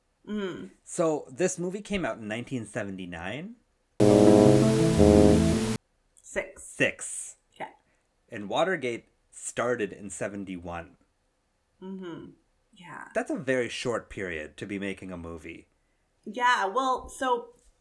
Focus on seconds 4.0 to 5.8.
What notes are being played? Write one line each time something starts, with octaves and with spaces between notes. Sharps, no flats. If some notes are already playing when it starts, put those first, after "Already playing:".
Already playing: G#2 B2 G3 B3 E4
G3
E4
C3
A3
E3
E2 G#2
C3
A3
A#2